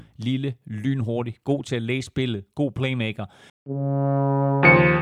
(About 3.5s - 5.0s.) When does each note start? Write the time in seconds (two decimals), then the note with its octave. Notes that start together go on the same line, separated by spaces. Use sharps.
3.68 C#3
4.63 D#2 F3 C#7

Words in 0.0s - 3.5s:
Lille, lynhurtig, god til at læse spillet, god playmaker.